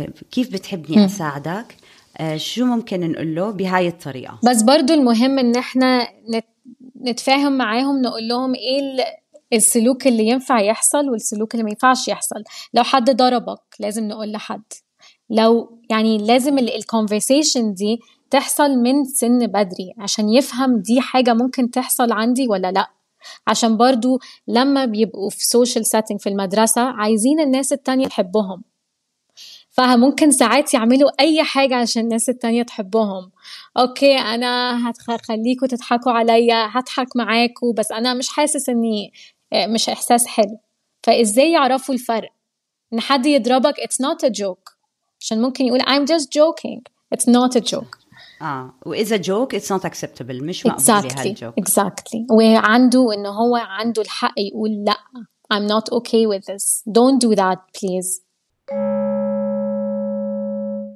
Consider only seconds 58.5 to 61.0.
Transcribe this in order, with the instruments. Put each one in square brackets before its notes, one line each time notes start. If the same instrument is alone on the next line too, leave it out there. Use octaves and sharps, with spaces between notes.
[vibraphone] G#3 C#5